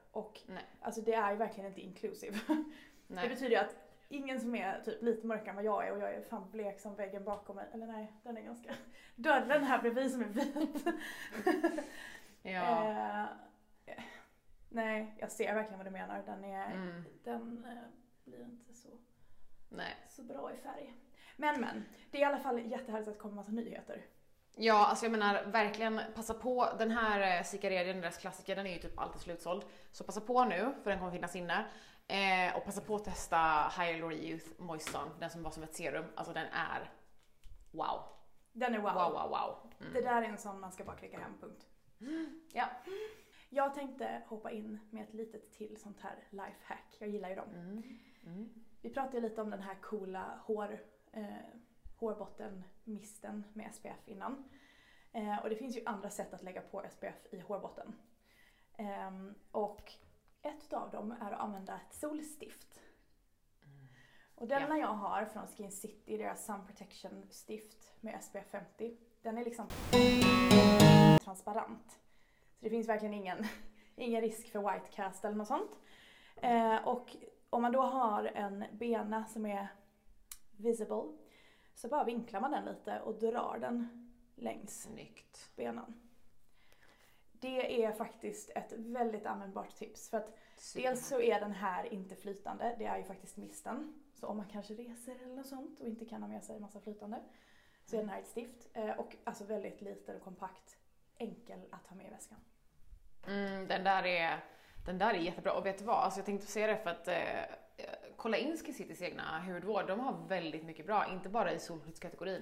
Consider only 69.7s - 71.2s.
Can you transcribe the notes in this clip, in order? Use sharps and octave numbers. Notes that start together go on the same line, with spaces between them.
B3
F#3
G#3
D#3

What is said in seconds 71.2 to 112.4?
transparent. Så det finns verkligen ingen, ingen risk för white cast eller något sånt. Eh, och om man då har en bena som är visible så bara vinklar man den lite och drar den längs Snyggt. benan. Det är faktiskt ett väldigt användbart tips för att dels så är den här inte flytande, det är ju faktiskt misten. Så om man kanske reser eller något sånt och inte kan ha med sig massa flytande så är den här ett stift eh, och alltså väldigt liten och kompakt, enkel att ha med i väskan. Mm, den där är den där är jättebra och vet du vad, alltså jag tänkte säga det för att eh, kolla in Skin Citys egna hudvård, de har väldigt mycket bra, inte bara i solskyddskategorin